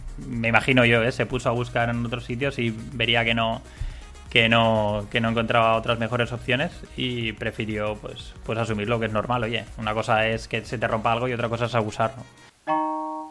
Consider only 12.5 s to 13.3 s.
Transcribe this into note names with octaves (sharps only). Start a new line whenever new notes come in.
D#4 D#5 G5 A#5 C#6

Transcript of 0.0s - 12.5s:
me imagino yo, eh, se puso a buscar en otros sitios y vería que no, que no, que no encontraba otras mejores opciones y prefirió pues, pues asumir lo que es normal. Oye, una cosa es que se te rompa algo y otra cosa es abusar.